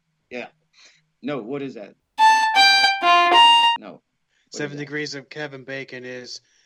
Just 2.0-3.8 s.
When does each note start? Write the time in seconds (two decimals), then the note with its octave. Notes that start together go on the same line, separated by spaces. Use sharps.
2.20 A5
2.56 G5
3.03 F4
3.33 A#5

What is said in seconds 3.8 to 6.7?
No. What seven is that? degrees of Kevin Bacon is.